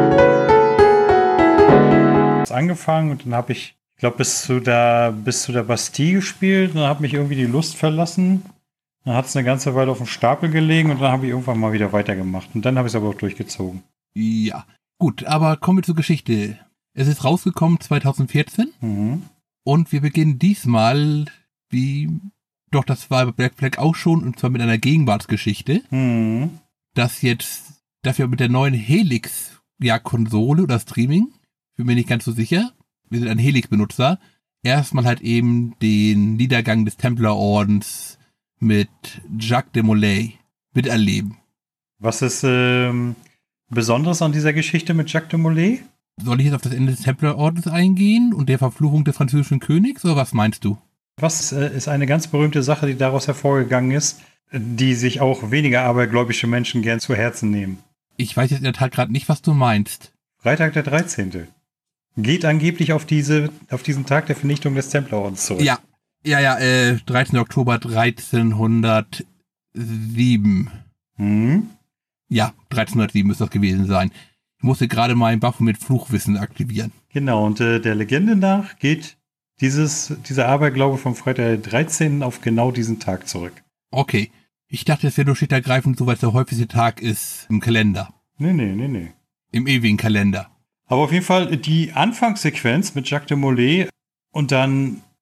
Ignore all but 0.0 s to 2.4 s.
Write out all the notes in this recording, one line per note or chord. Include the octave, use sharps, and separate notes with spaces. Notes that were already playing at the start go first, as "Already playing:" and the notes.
Already playing: C#3 E3 A3 F#4
C#5
B4
A4
G#4
F#4
E4
G#4
D3 G#3 B3 D4 F#4
E4
G#4